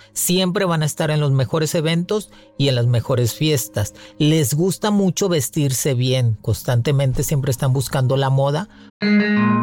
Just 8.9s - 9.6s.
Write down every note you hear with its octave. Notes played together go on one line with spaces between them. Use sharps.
G#3
G#3
A#2